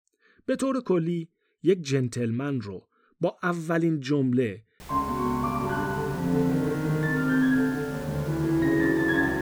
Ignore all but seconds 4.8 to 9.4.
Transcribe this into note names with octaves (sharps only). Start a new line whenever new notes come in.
C#2 C6
B2
C#6
C#2
G2 D6
G2
F#6
G2
D3
F2
D3
D#3
D#3
D#3
C3 A6
F6
C3
G6
C3 G#6
D3
D3
D#2
D2
E3
E3
C#3 A#6
F#2 A6
F#2 A6
G#6
C#2 A6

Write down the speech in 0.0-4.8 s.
به طور کلی یک جنتلمن رو با اولین جمله